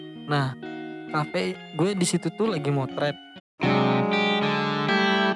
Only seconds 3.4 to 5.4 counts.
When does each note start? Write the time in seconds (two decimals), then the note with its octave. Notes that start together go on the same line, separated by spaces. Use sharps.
3.63 C3 F#3 G#3 D4
4.13 G4
4.43 D3
4.89 G3 A3 E4 G4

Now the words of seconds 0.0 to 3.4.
Nah kafe gue di situ tuh lagi motret